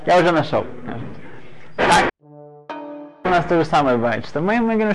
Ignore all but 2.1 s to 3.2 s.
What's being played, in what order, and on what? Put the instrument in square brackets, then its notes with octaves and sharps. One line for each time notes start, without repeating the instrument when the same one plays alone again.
[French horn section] D3
[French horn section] D3 D4 [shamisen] E3 D#4